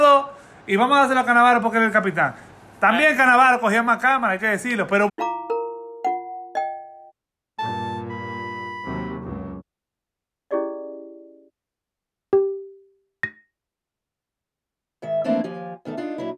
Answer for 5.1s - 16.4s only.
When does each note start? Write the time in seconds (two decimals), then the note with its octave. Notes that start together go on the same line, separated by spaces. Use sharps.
5.18 E4 F4 F5 A#5 D6
5.50 A#4 A#5
6.05 F4 F#5
6.55 D#5 G5
7.59 G2 A#2 A5
8.10 B5
8.86 D#2 C3 F#3
9.22 C#2 F#2
10.51 C#4 E4 G4 G#4 D5 D#5
12.33 G4
13.23 A#6
15.02 G#2 D#3 E5
15.24 E3 F3 A3 A#3 C4 D4
15.44 D#2 F3 G4 G#5
15.85 E2 D#3 A3 A4
15.97 D4 D#4 F4
16.18 A#2 F#3 E4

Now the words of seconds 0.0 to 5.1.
dos y vamos a hacerlo a Canavaro porque él es el capitán. También Canavaro cogía más cámara, hay que decirlo, pero